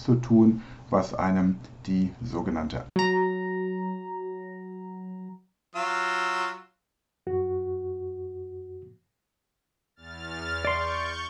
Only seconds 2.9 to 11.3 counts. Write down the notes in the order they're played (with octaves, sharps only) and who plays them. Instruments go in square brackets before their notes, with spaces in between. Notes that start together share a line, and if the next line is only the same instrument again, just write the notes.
[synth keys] F#3 A#5
[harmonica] F#3 F4 E6
[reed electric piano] F#2 F#4
[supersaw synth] E2 F6 A6
[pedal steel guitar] D5 C6 [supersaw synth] C#6 G6